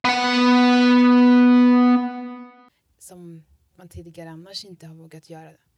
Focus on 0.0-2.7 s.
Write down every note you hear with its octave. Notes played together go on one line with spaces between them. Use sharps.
B3 F#5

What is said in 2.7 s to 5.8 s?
som man tidigare annars inte har vågat göra.